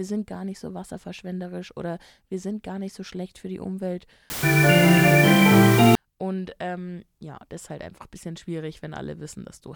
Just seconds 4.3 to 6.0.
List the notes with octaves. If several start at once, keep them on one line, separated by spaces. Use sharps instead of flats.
D3 E4 G4
D4 F4
F3
E4 G4
D3
D4 F4
G3 C4 E4
A4
A#2 E4 G4
A#3 F4 A4